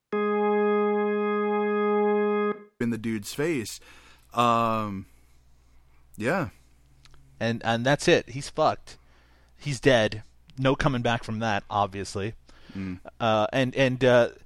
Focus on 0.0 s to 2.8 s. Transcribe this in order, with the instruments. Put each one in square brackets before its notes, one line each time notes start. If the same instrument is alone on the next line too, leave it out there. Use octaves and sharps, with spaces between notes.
[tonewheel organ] G#3 G#4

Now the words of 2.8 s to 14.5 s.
in the dude's face. Um, yeah, And and that's it. He's fucked. He's dead. No coming back from that, obviously. Uh, and and uh,